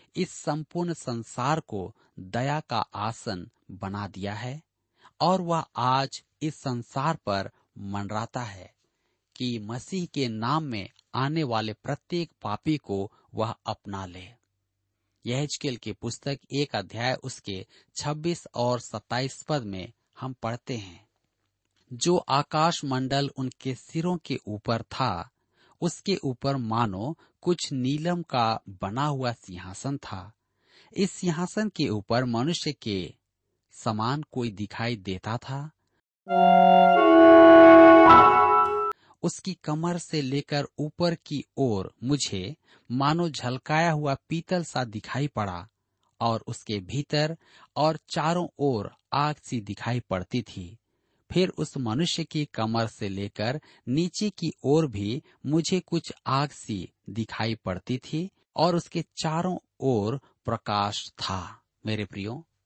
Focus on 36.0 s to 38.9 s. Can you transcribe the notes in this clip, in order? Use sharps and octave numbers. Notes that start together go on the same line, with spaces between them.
F#3 F5
E4 F#4 G#4
B5 E6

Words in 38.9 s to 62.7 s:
उसकी कमर से लेकर ऊपर की ओर मुझे मानो झलकाया हुआ पीतल सा दिखाई पड़ा और उसके भीतर और चारों ओर आग सी दिखाई पड़ती थी। फिर उस मनुष्य की कमर से लेकर नीचे की ओर भी मुझे कुछ आग सी दिखाई पड़ती थी और उसके चारों ओर प्रकाश था। मेरे प्रियो,